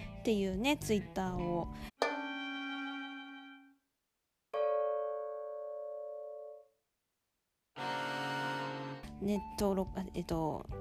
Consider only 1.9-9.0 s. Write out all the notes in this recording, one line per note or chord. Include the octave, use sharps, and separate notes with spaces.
C#4 D4 G5
A4 C#5 D5 F5 C#6
C#3 A#3 D4 E4 F#4 A#4 C5 F#5